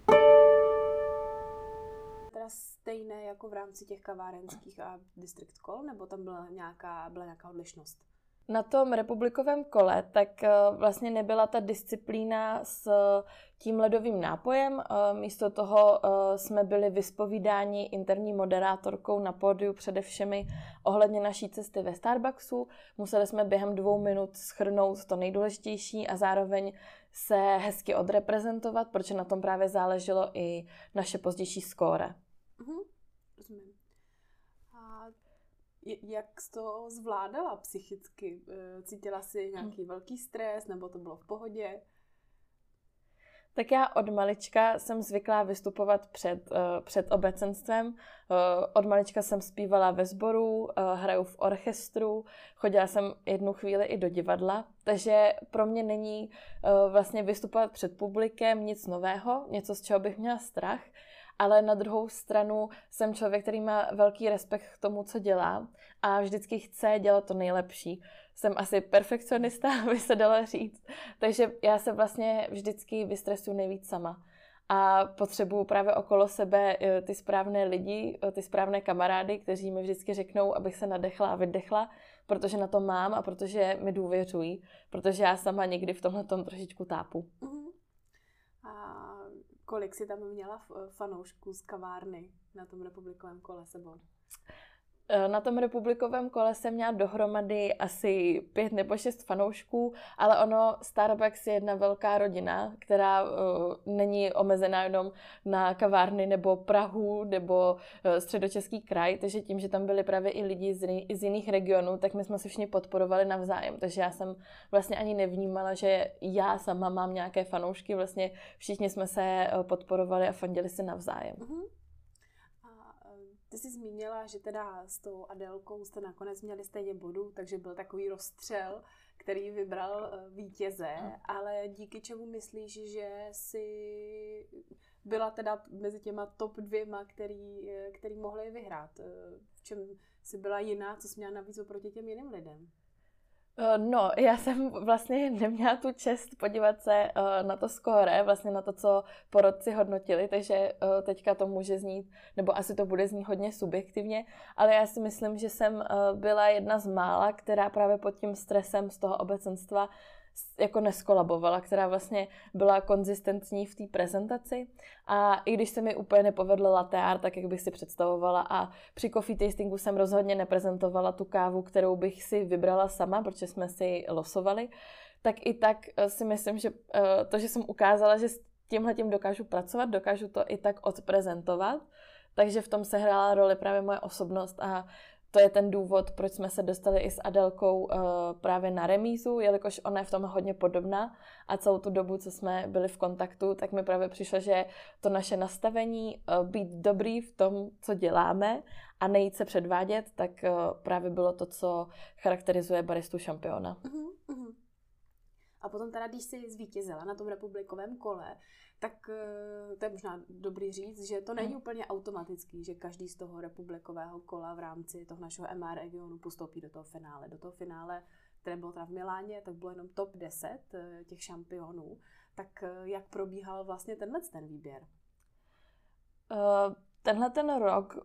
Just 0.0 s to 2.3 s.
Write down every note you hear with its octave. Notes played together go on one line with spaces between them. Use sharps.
A4 D5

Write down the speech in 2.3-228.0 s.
teda stejné jako v rámci těch kavárenských a district call, nebo tam byla nějaká, byla nějaká odlišnost? Na tom republikovém kole, tak eh, vlastně nebyla ta disciplína s tím ledovým nápojem. Eh, místo toho eh, jsme byli vyspovídáni interní moderátorkou na pódiu především ohledně naší cesty ve Starbucksu. Museli jsme během dvou minut schrnout to nejdůležitější a zároveň se hezky odreprezentovat, protože na tom právě záleželo i naše pozdější skóre. Mhm, rozumím. A jak jsi to zvládala psychicky? Eh, cítila jsi nějaký velký stres, nebo to bylo v pohodě? Tak já od malička jsem zvyklá vystupovat před, uh, před obecenstvem. Uh, od malička jsem zpívala ve sboru, uh, hraju v orchestru, chodila jsem jednu chvíli i do divadla, takže pro mě není uh, vlastně vystupovat před publikem nic nového, něco, z čeho bych měla strach ale na druhou stranu jsem člověk, který má velký respekt k tomu, co dělá a vždycky chce dělat to nejlepší. Jsem asi perfekcionista, by se dalo říct. Takže já se vlastně vždycky vystresuju nejvíc sama. A potřebuju právě okolo sebe eh, ty správné lidi, eh, ty správné kamarády, kteří mi vždycky řeknou, abych se nadechla a vydechla, protože na to mám a protože mi důvěřují, protože já sama někdy v tomhle tom trošičku tápu. Uh-huh. A Kolik si tam měla fanoušků z kavárny na tom republikovém kole sebou? Eh, na tom republikovém kole jsem měla dohromady asi pět nebo šest fanoušků, ale ono Starbucks je jedna velká rodina, která uh, není omezená jenom na kavárny nebo Prahu nebo uh, středočeský kraj, takže tím, že tam byli právě i lidi z, z jiných regionů, tak my jsme se všichni podporovali navzájem, takže já jsem vlastně ani nevnímala, že já sama mám nějaké fanoušky, vlastně všichni jsme se podporovali a fandili si navzájem. Uh-huh. Ty jsi zmínila, že teda s tou Adelkou jste nakonec měli stejně bodů, takže byl takový rozstřel, který vybral eh, vítěze, hmm. ale díky čemu myslíš, že si byla teda mezi těma top dvěma, který, eh, který mohli vyhrát? Eh, v čem si byla jiná, co jsi měla navíc oproti těm jiným lidem? Eh, no, já jsem vlastně neměla tu čest podívat se eh, na to skóre, vlastně na to, co porodci hodnotili, takže eh, teďka to může znít, nebo asi to bude znít hodně subjektivně, ale já si myslím, že jsem byla jedna z mála, která právě pod tím stresem z toho obecenstva jako neskolabovala, která vlastně byla konzistentní v té prezentaci. A i když se mi úplně nepovedl latte art, tak jak bych si představovala a při coffee tastingu jsem rozhodně neprezentovala tu kávu, kterou bych si vybrala sama, protože jsme si losovali, tak i tak eh, si myslím, že eh, to, že jsem ukázala, že s tímhle tím dokážu pracovat, dokážu to i tak odprezentovat, takže v tom se hrála roli právě moje osobnost a to je ten důvod, proč jsme se dostali i s Adelkou uh, právě na remízu, jelikož ona je v tom hodně podobná a celou tu dobu, co jsme byli v kontaktu, tak mi právě přišlo, že to naše nastavení, uh, být dobrý v tom, co děláme a nejít se předvádět, tak uh, právě bylo to, co charakterizuje baristu šampiona. Uh-huh, uh-huh. A potom teda, když jsi zvítězila na tom republikovém kole, tak eh, to je možná dobrý říct, že to není úplně automatický, že každý z toho republikového kola v rámci toho našeho MR regionu postoupí do toho finále. Do toho finále, které bylo teda v Miláně, tak bylo jenom top 10 eh, těch šampionů. Tak eh, jak probíhal vlastně tenhle ten výběr? Uh, tenhle ten rok